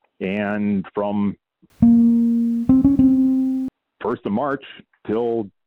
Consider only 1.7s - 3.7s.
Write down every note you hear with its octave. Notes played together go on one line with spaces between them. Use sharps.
A#3
C4
C#4
C4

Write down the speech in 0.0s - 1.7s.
and from